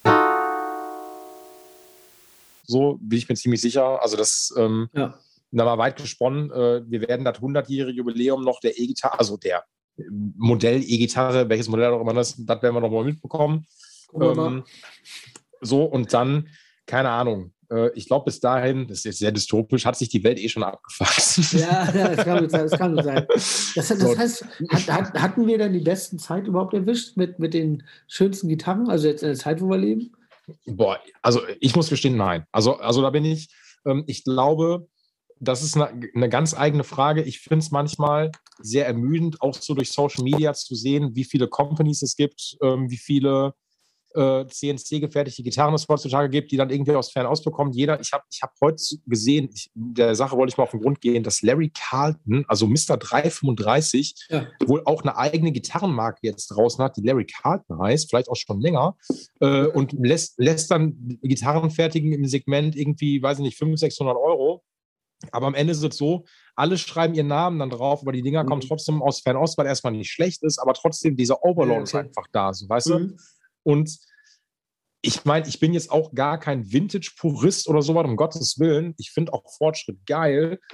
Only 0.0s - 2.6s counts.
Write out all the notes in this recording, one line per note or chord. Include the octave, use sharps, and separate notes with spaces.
D#4 F4 F#4 A4